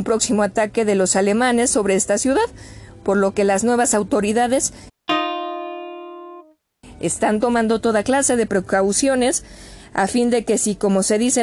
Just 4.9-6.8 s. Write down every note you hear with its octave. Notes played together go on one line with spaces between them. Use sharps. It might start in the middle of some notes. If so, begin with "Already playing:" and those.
D#4 F4 D#5